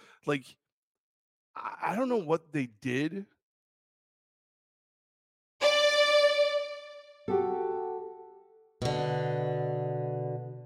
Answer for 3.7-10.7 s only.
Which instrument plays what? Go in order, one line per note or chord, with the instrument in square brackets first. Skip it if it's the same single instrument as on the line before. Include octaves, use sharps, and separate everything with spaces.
[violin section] D5
[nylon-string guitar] F#4 G4 A4
[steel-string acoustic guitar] B2 D3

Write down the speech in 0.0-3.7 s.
Like, I, I don't know what they did.